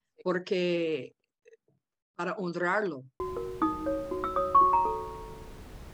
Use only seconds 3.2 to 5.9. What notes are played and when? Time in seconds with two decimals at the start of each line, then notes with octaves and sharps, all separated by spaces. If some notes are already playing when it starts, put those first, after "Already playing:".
Already playing: F#4
3.37 A#4
3.62 D#4 D#6
3.86 C#5
4.11 F#4
4.24 E6
4.36 C#5 D#6
4.55 C#6
4.61 F#4
4.73 A#5
4.85 A4